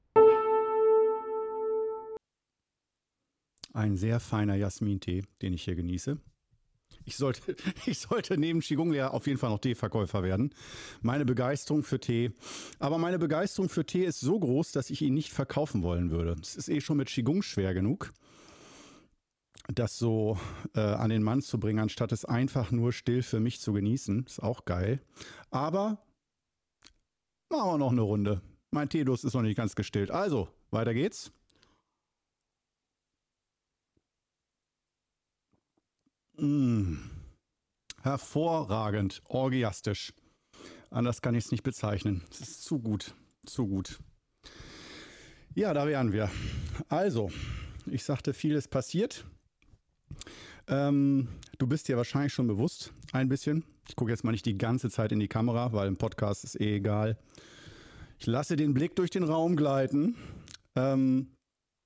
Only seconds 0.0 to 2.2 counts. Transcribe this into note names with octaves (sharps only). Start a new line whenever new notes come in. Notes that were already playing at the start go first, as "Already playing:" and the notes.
A4